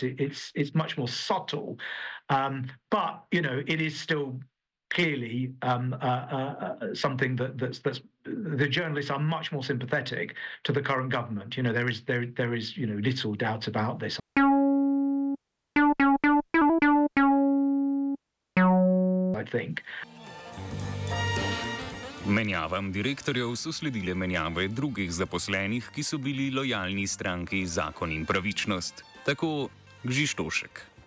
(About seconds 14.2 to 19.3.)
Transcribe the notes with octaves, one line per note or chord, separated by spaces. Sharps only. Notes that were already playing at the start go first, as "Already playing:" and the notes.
C#4
D4
C#4
D4
E4
D4
E4
D4
C#4
F#3